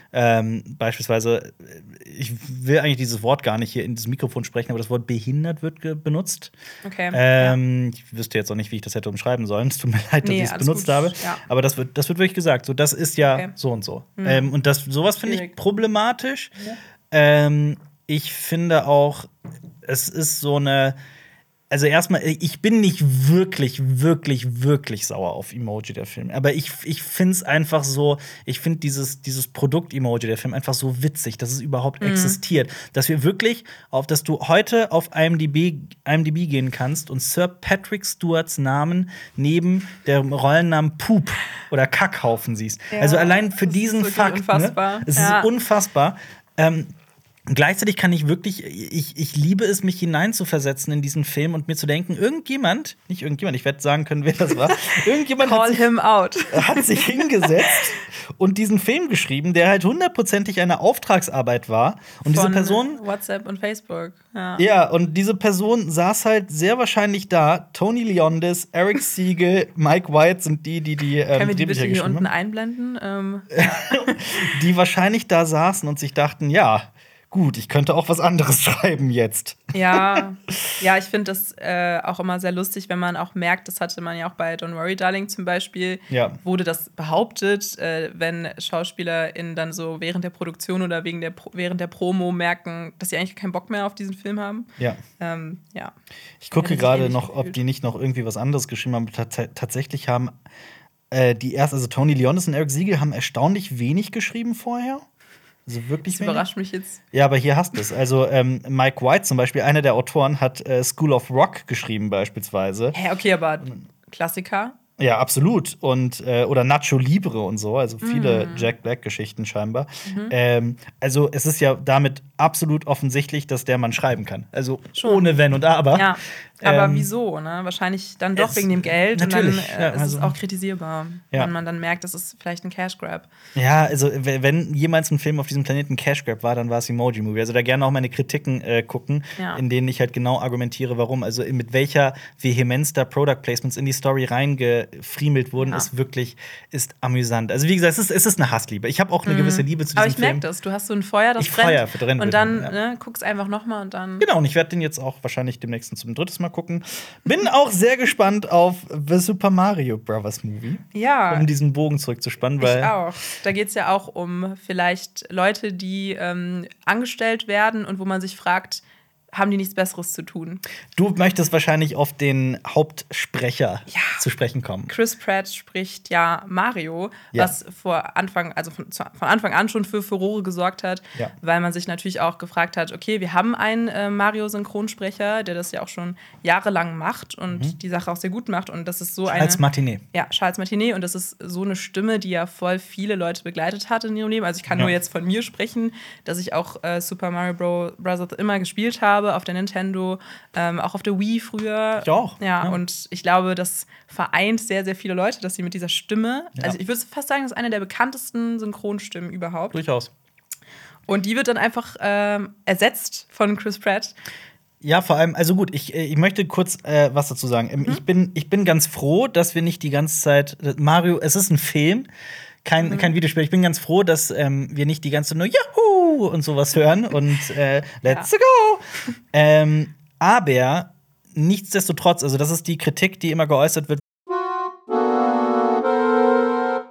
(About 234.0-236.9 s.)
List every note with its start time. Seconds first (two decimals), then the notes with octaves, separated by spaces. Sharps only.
234.29 F4 F#4
234.90 A#3 B3 D4 F#4 G#4 A4
235.83 B3 A4 A#4 C5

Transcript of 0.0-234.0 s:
ähm, beispielsweise, ich will eigentlich dieses Wort gar nicht hier in diesem Mikrofon sprechen, aber das Wort behindert wird benutzt. Okay. Ähm, ja. Ich wüsste jetzt auch nicht, wie ich das hätte umschreiben sollen. Es tut mir leid, dass nee, ich es benutzt gut. habe. Ja. Aber das wird, das wird wirklich gesagt. So, das ist ja okay. so und so. Mhm. Ähm, und das, sowas finde ich problematisch problematisch. Ja. Ähm, ich finde auch, es ist so eine. Also erstmal, ich bin nicht wirklich, wirklich, wirklich sauer auf Emoji der Film. Aber ich, ich finde es einfach so, ich finde dieses, dieses Produkt-Emoji der Film einfach so witzig, dass es überhaupt mhm. existiert. Dass wir wirklich, auf, dass du heute auf IMDb, IMDb gehen kannst und Sir Patrick Stewarts Namen neben der Rollennamen Poop oder Kackhaufen siehst. Ja, also allein für diesen Fakt. Ne? Unfassbar. Ne? Es ja. ist unfassbar. Ähm, gleichzeitig kann ich wirklich, ich, ich liebe es, mich hineinzuversetzen in diesen Film und mir zu denken, irgendjemand, nicht irgendjemand, ich werde sagen können, wer das war, irgendjemand hat, sich, hat sich hingesetzt und diesen Film geschrieben, der halt hundertprozentig eine Auftragsarbeit war. Und Von diese Person. WhatsApp und Facebook. Ja. ja, und diese Person saß halt sehr wahrscheinlich da. Tony Leondis, Eric Siegel, Mike White sind die, die die. Ähm, Können wir die bitte hier unten einblenden? Ähm. die wahrscheinlich da saßen und sich dachten, ja gut, ich könnte auch was anderes schreiben jetzt. Ja, ja, ich finde das äh, auch immer sehr lustig, wenn man auch merkt, das hatte man ja auch bei Don't Worry Darling zum Beispiel, ja. wurde das behauptet, äh, wenn SchauspielerInnen dann so während der Produktion oder wegen der während der Promo merken, dass sie eigentlich keinen Bock mehr auf diesen Film haben. Ja. Ähm, ja. Ich gucke gerade noch, ob die nicht noch irgendwie was anderes geschrieben haben. Tats tatsächlich haben äh, die erst, also Tony Leonis und Eric Siegel haben erstaunlich wenig geschrieben vorher. Also wirklich das überrascht mich jetzt. Ja, aber hier hast du es. Also ähm, Mike White zum Beispiel, einer der Autoren, hat äh, School of Rock geschrieben beispielsweise. Hä, okay, aber Klassiker. Ja, absolut. Und, äh, oder Nacho Libre und so, also viele mm. Jack Black-Geschichten scheinbar. Mhm. Ähm, also es ist ja damit absolut offensichtlich, dass der Mann schreiben kann. Also Schon. ohne Wenn und Aber. Ja. Aber ähm, wieso? Ne? Wahrscheinlich dann doch wegen dem Geld natürlich, und dann äh, ja, also, ist es auch kritisierbar, ja. wenn man dann merkt, das ist vielleicht ein Cash Grab. Ja, also wenn jemals ein Film auf diesem Planeten Cash Grab war, dann war es Emoji Movie. Also da gerne auch meine Kritiken äh, gucken, ja. in denen ich halt genau argumentiere, warum. Also mit welcher Vehemenz da Product Placements in die Story reingefriemelt wurden, ist wirklich ist amüsant. Also wie gesagt, es ist, es ist eine Hassliebe. Ich habe auch eine mhm. gewisse Liebe zu diesem Aber ich merke das. Du hast so ein Feuer, das ich brennt. Feuer drin und dann ne, guckst einfach noch mal und dann. Genau. Und ich werde den jetzt auch wahrscheinlich demnächst zum dritten Mal gucken. Bin auch sehr gespannt auf The Super Mario Brothers Movie. Ja. Um diesen Bogen zurückzuspannen. Weil ich auch. Da geht es ja auch um vielleicht Leute, die ähm, angestellt werden und wo man sich fragt, haben die nichts Besseres zu tun. Du möchtest wahrscheinlich auf den Hauptsprecher ja. zu sprechen kommen. Chris Pratt spricht ja Mario, ja. was vor Anfang, also von, von, Anfang an schon für Furore gesorgt hat, ja. weil man sich natürlich auch gefragt hat, okay, wir haben einen äh, Mario-Synchronsprecher, der das ja auch schon jahrelang macht und mhm. die Sache auch sehr gut macht. Und das ist so Charles eine. Martinet. Ja, Charles Martinet. Und das ist so eine Stimme, die ja voll viele Leute begleitet hat in ihrem Leben. Also ich kann nur jetzt von mir sprechen, dass ich auch äh, Super Mario Bros. immer gespielt habe habe, auf der Nintendo, ähm, auch auf der Wii früher. Ich auch. Ja, ja, und ich glaube, das vereint sehr, sehr viele Leute, dass sie mit dieser Stimme, ja. also ich würde fast sagen, das ist eine der bekanntesten Synchronstimmen überhaupt. Durchaus. Und die wird dann einfach ähm, ersetzt von Chris Pratt. Ja, vor allem, also gut, ich, äh, ich möchte kurz äh, was dazu sagen. Ähm, mhm. Ich, bin, ich bin ganz froh, dass wir nicht die ganze Zeit. Mario, es ist ein Film, kein, mhm. kein Videospiel. Ich bin ganz froh, dass ähm, wir nicht die ganze Zeit nur Yahoo und sowas hören und äh, Let's ja. go. Ähm, aber nichtsdestotrotz, also das ist die Kritik, die immer geäußert wird,